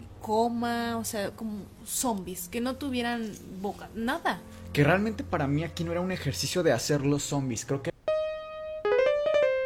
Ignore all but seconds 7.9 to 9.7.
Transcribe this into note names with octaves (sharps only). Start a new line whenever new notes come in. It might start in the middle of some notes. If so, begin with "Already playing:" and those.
D#5
G#4
B4
C5
D5
D#5
D5
C5